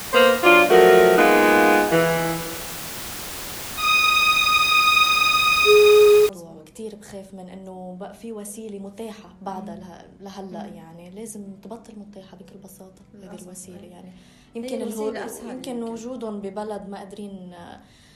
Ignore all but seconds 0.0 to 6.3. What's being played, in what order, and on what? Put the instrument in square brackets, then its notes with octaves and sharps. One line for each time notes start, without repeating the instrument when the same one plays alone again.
[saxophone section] A#3 B3 C5
F#3 D4 F4
F3 F#3 A3 F#4 A#4
G#3 A#3 B3 D#4 F4
E3
[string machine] D#6
[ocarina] G#4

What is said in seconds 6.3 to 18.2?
مزبوط. كثير بخاف من إنه بقى في وسيلة متاحة بعدها له- لهلأ يعني. لازم تبطل متاحة بكل بساطة هذه الوسيلة أي. يعني. يمكن يمكن. وجودهم ببلد ما قادرين آه،